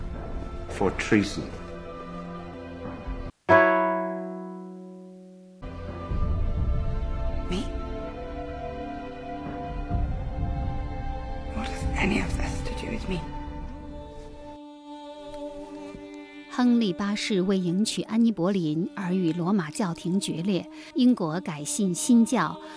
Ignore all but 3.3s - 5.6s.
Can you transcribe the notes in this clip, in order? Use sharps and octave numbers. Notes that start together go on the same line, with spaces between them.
F#3 E4 B4 C#5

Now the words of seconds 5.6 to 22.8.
Me? What has any of this to do with me? 亨利八世为迎娶安妮·柏林而与罗马教廷决裂，英国改信新教。